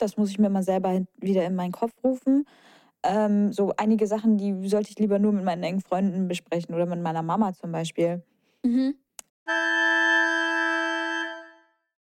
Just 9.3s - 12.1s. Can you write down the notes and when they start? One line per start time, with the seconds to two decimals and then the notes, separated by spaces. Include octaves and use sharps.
9.48 E4 A5 G6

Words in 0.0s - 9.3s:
Das muss ich mir mal selber wieder in meinen Kopf rufen. Ähm, so einige Sachen, die sollte ich lieber nur mit meinen engen Freunden besprechen oder mit meiner Mama zum Beispiel. Mhm.